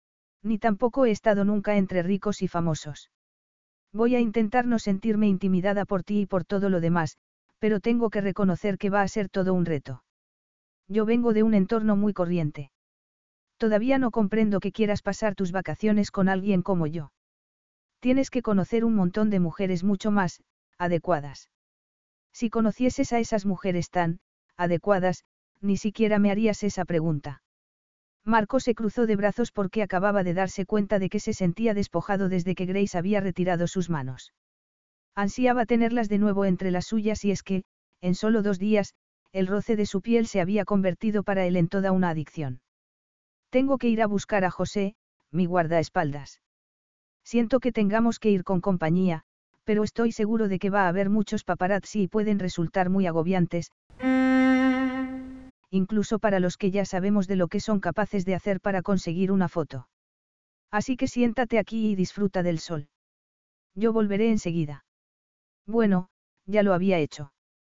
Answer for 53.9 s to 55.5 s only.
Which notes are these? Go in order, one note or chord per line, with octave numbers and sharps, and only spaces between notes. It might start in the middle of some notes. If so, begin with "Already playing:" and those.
C4